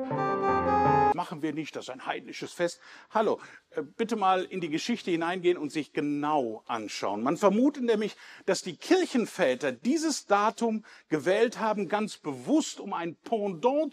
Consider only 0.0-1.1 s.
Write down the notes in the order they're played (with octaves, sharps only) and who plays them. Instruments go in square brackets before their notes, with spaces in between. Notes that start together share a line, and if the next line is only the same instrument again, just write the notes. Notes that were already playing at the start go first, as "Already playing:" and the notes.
Already playing: [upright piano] C4
D3
[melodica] G4
[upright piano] G3
[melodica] G4
[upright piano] F2
[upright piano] C4 [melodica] G#4
[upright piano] D3